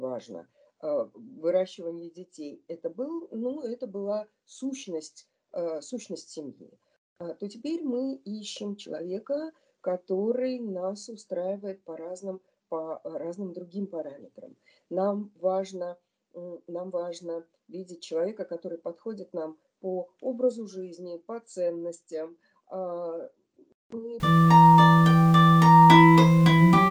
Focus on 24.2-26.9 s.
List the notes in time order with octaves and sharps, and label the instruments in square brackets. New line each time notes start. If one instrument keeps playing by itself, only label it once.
[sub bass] E3 [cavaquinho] D5
[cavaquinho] A#5
D5
G5
D5
A#5
E4
C5
[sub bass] E3 [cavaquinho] E4
[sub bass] F3
[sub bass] F#3 [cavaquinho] G4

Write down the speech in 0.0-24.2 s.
важно– Э, выращивание детей, это, был, ну, это была сущность, э, сущность семьи, а, то теперь мы ищем человека, который нас устраивает по разным, по разным другим параметрам. Нам важно, нам важно видеть человека, который подходит нам по образу жизни, по ценностям. А, мы